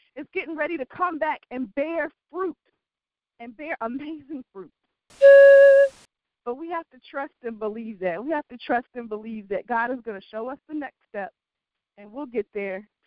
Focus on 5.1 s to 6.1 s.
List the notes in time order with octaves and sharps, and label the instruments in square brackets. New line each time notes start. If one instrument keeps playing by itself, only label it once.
[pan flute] C#5